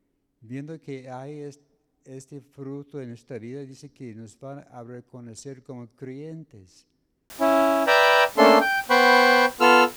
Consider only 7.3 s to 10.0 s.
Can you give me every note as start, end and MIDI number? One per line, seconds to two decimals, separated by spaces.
7.40 7.84 61
7.40 7.84 64
7.87 8.24 71
7.87 8.24 74
7.87 8.24 76
7.87 8.24 79
7.87 8.24 82
7.87 8.24 83
8.38 8.58 57
8.38 8.58 58
8.38 8.58 61
8.38 8.58 62
8.38 8.58 69
8.38 8.58 84
8.61 8.79 79
8.90 9.45 59
8.90 9.45 72
8.90 9.45 78
8.90 9.45 79
8.90 9.45 83
8.90 9.45 85
9.60 9.84 59
9.60 9.84 65
9.60 9.84 69
9.60 9.84 88
9.60 9.84 89